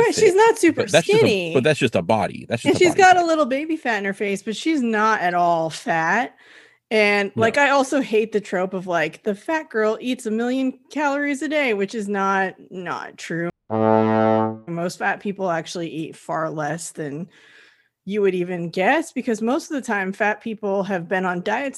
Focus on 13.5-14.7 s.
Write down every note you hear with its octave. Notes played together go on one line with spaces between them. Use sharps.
A2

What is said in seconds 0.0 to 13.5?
Right, she's not super but skinny. A, but that's just a body. That's just. And she's got a little baby fat in her face, but she's not at all fat. And like I also hate the trope of like the fat girl eats a million calories a day, which is not not true.